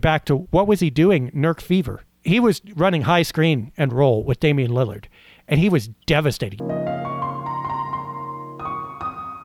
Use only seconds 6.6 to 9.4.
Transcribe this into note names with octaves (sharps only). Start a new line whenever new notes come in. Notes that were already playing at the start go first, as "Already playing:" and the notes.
Already playing: C#3 F3 A#3 D#4
D#5
F5
C#6
C6
A#5
C6
A#5
C6
D#6
C#6
D#6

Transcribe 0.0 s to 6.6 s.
back to what was he doing? Nurk Fever. He was running high screen and roll with Damian Lillard, and he was devastated.